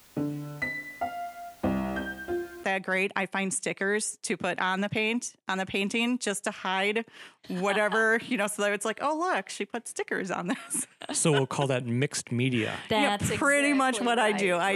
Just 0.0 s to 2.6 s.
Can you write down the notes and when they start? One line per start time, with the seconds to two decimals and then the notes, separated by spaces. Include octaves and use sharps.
0.17 D3
0.62 B6
1.01 F5
1.63 C2
1.96 G6
2.28 F4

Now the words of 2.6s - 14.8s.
that great, I find stickers to put on the paint on the painting just to hide whatever you know. So that it's like, oh look, she put stickers on this. So we'll call that mixed media. That's yeah, pretty much exactly what I do. I